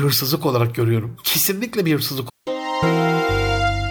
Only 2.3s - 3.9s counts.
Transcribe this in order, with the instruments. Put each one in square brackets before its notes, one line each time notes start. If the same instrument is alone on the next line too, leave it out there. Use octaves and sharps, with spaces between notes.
[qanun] C4 D#4 C5 [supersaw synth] A#5 C6
[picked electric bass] E3 [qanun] C4 E4 [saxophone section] F#4 A#4 [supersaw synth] F5
[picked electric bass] G1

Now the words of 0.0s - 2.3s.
hırsızlık olarak görüyorum. Kesinlikle bir hırsızlık